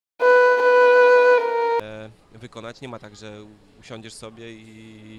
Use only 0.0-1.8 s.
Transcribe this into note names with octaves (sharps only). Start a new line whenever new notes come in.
B4
B4
A#4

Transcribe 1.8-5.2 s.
wykonać. Nie ma tak, że usiądziesz sobie i